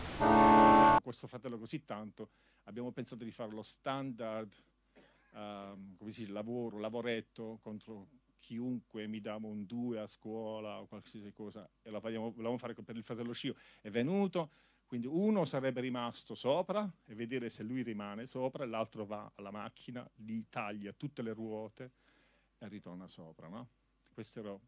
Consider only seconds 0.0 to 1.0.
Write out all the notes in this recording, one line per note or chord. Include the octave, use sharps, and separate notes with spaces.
A2 C#3 A3 D4 D#4